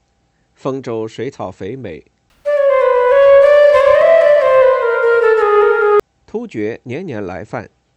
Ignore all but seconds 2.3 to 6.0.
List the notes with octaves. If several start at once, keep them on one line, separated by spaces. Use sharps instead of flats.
D5
C#5
C5
B4
C#5
D5
C5
C#5
D5
D#5
E5
D5
C5
B4
A#4
A#4
A4
A4
G#4
A#4
G#4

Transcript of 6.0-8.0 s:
突厥年年来犯，